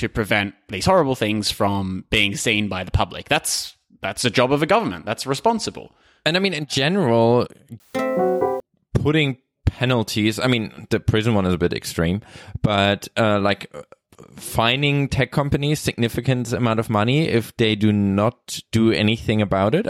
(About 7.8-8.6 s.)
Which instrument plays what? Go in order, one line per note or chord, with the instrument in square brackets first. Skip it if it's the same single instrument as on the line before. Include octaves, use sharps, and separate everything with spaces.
[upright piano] A3 [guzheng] C4 E5
[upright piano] F#3 F#4
G4 F#5 B5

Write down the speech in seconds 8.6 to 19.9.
putting penalties. I mean, the prison one is a bit extreme, but uh, like uh, fining tech companies significant amount of money if they do not do anything about it,